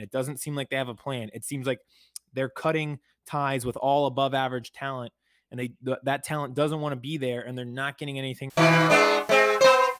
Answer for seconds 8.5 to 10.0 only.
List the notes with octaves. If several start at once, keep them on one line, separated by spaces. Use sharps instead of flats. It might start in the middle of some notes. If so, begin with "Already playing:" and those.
B2 D#3
G#3 B3 D4
G#3 C4
B3 C5